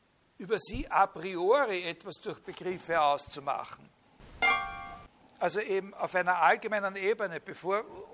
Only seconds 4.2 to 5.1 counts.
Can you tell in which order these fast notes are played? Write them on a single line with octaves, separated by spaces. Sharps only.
F5 D6 G5 C#6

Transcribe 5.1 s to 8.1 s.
Also eben auf einer allgemeinen Ebene, bevor,